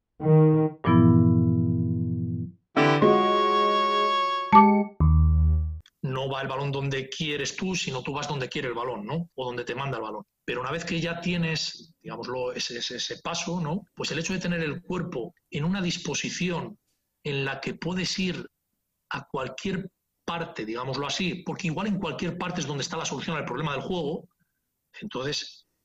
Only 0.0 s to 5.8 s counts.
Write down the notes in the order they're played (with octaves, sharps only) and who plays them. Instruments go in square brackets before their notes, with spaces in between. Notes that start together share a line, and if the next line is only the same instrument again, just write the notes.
[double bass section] D#3
[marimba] G2 A#2 E3 F3 B3 E4
[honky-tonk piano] D3 [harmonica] E3 E4 G4
[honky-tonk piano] G#3 [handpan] F4 F#4 D#5 [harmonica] C#5
[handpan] G#3 G4 [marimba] A5 D6 [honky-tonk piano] C#7
[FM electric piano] D#2